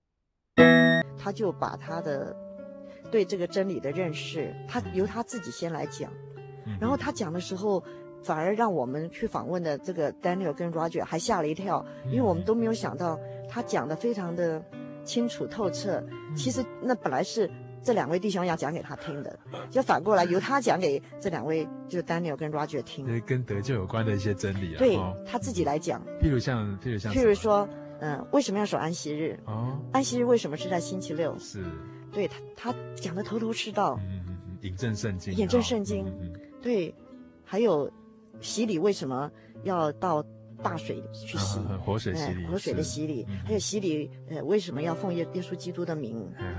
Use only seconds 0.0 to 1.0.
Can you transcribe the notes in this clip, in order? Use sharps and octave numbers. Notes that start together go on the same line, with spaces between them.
E3 B3 E5 A#6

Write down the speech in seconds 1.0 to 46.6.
他就把他的。对这个真理的认识，他由他自己先来讲，然后他讲的时候，反而让我们去访问的这个 Daniel 跟 Roger 还吓了一跳，因为我们都没有想到他讲的非常的 清楚透彻。其实那本来是这两位弟兄要讲给他听的，就反过来由他讲给这两位，就是 Daniel 跟 Roger 听。跟得救有关的一些真理啊。对，他自己来讲。譬如像，譬如像，譬如说，嗯，为什么要守安息日？哦，安息日为什么是在星期六？是。对他，他讲的头头是道。嗯嗯嗯，引证圣经，引证圣经。嗯，对，还有洗礼为什么要到大水去洗？活水洗礼，活水的洗礼。还有洗礼，呃，为什么要奉耶耶稣基督的名？